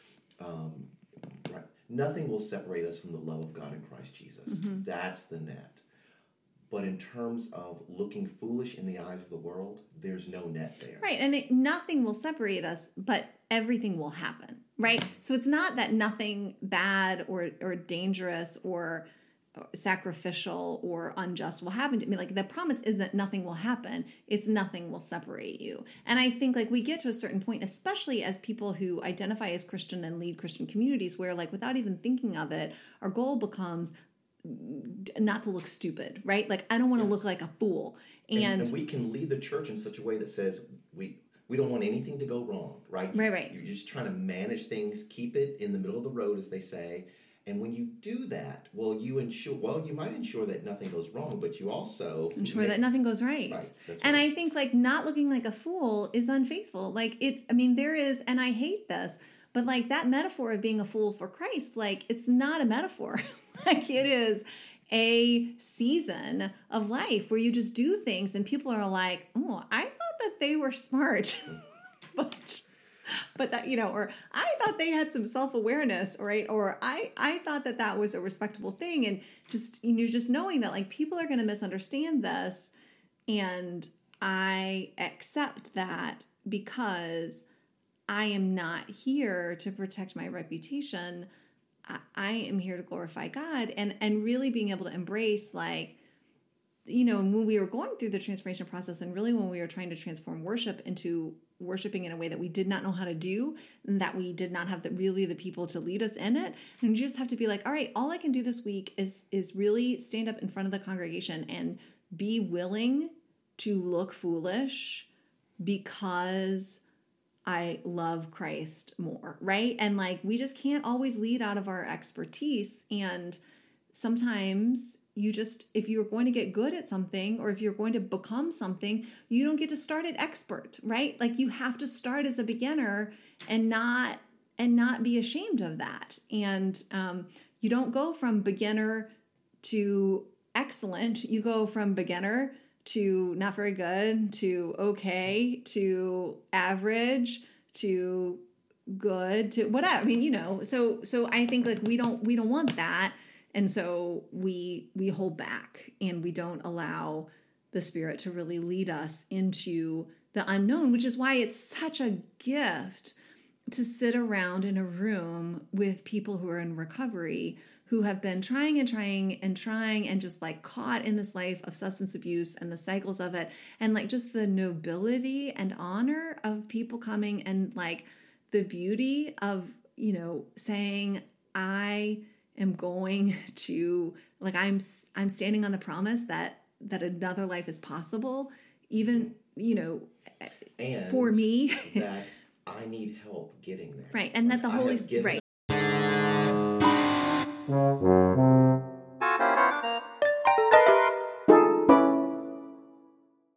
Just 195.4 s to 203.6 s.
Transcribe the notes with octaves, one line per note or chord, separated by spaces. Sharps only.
G#2 D3
C4 D4 D#4 F#4 B5
C#3
F#2
C3
F4 F#4 A4 G#5 A5
A#3 C#4 E4 F4 G4 C5
B3 C#4 E4 F4 C5 C#5
D4 D6
A#3 A#5
D5 A6
G5 A#5 C6
A4
A#4 B4 D#5 A5 C6 A6
G4 E5
D#4 F4 G#4 A4 A5
C#4 E4 B4 C#5 B5 D6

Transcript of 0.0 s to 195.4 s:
Um, right, nothing will separate us from the love of God in Christ Jesus. Mm-hmm. That's the net. But in terms of looking foolish in the eyes of the world, there's no net there. Right. And it, nothing will separate us, but everything will happen. Right. So it's not that nothing bad or, or dangerous or sacrificial or unjust will happen to me. Like the promise is that nothing will happen. It's nothing will separate you. And I think like we get to a certain point, especially as people who identify as Christian and lead Christian communities, where like without even thinking of it, our goal becomes not to look stupid, right? Like I don't want to look like a fool. And, And, and we can lead the church in such a way that says we we don't want anything to go wrong, right? Right, right. You're just trying to manage things, keep it in the middle of the road, as they say. And when you do that, well, you ensure well, you might ensure that nothing goes wrong, but you also ensure that nothing goes right. Right, And right. I think like not looking like a fool is unfaithful. Like it I mean there is and I hate this, but like that metaphor of being a fool for Christ, like it's not a metaphor. like it is a season of life where you just do things and people are like, "Oh, I thought that they were smart." but but that you know or i thought they had some self-awareness right? Or i i thought that that was a respectable thing. And just you know just knowing that like people are going to misunderstand this. And i accept that because i am not here to protect my reputation. I, I am here to glorify god. And and really being able to embrace like you know, when we were going through the transformation process and really when we were trying to transform worship into worshiping in a way that we did not know how to do and that we did not have the, really the people to lead us in it and you just have to be like all right all i can do this week is is really stand up in front of the congregation and be willing to look foolish because I love Christ more, right? And like we just can't always lead out of our expertise. And sometimes you just, if you're going to get good at something or if you're going to become something, you don't get to start at expert, right? Like you have to start as a beginner and not and not be ashamed of that. And um, you don't go from beginner to excellent. You go from beginner to not very good to okay to average to good to whatever. I mean, you know, so so I think like we don't we don't want that. And so we we hold back and we don't allow the spirit to really lead us into the unknown, which is why it's such a gift to sit around in a room with people who are in recovery who have been trying and trying and trying and just like caught in this life of substance abuse and the cycles of it. And like just the nobility and honor of people coming and like the beauty of you know saying i am going to like i'm i'm standing on the promise that that another life is possible even you know and for me that I need help getting there. Right, and that the Holy given right.